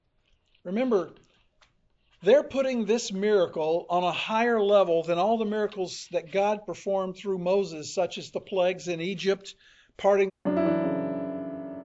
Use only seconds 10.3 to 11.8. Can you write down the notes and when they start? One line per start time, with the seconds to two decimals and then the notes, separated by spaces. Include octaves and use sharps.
10.45 F#2 D4
10.57 E4
10.64 E3 D4
10.83 C#3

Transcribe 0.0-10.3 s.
Remember, they're putting this miracle on a higher level than all the miracles that God performed through Moses, such as the plagues in Egypt, parting